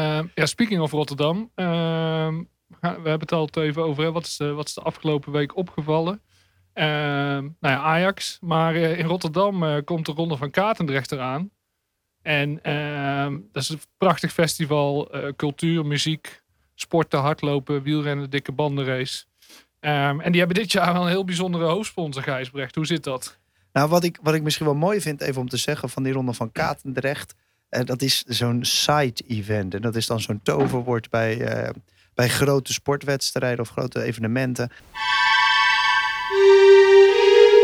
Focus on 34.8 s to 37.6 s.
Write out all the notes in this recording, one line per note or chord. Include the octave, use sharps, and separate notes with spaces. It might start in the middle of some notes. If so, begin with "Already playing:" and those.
A5 B5 C#6 G6 A6
G4 A#5
G#4 A#4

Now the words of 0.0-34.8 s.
ja, speaking of Rotterdam. ehm, we hebben het al even over. Hè, wat, is de, wat is de afgelopen week opgevallen? Ehm, nou ja, Ajax. Maar in Rotterdam komt de Ronde van Katendrecht eraan. En ehm, dat is een prachtig festival. eh, cultuur, muziek, sporten, hardlopen, wielrennen, dikke bandenrace. Ehm, en die hebben dit jaar wel een heel bijzondere hoofdsponsor, Gijsbrecht. Hoe zit dat? Nou, wat ik, wat ik misschien wel mooi vind, even om te zeggen van die ronde van Katendrecht. eh, dat is zo'n side-event. En dat is dan zo'n toverwoord bij, eh, bij grote sportwedstrijden of grote evenementen.